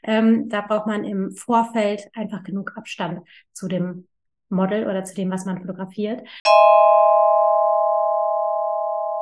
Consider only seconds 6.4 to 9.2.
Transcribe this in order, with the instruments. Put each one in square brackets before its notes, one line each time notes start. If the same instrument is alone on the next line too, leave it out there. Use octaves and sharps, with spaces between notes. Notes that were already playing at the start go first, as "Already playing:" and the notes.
[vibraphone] D#5 E5 G#5 C6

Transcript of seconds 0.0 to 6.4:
Ähm, da braucht man im Vorfeld einfach genug Abstand zu dem Model oder zu dem, was man fotografiert.